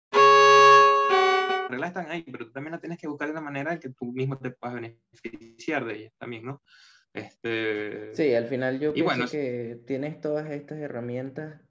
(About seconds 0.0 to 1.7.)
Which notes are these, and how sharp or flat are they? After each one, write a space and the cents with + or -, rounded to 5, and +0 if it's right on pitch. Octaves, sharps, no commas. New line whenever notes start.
G#4 +0 C#5 +0
G4 -40 F#5 +15